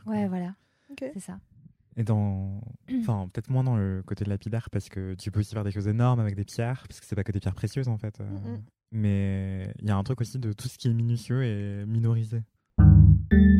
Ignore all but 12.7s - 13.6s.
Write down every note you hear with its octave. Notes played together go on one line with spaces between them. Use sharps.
D2 G2 D3 D#3
D#2 G3 A3 A6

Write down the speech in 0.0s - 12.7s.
Ouais, voilà, c'est ça. Et dans. Enfin, peut-être moins dans le côté de lapidaire, parce que tu peux aussi faire des choses énormes avec des pierres, parce que c'est pas que des pierres précieuses en fait. euh. Mhm. Mais il y a un truc aussi de tout ce qui est minutieux et minorisé,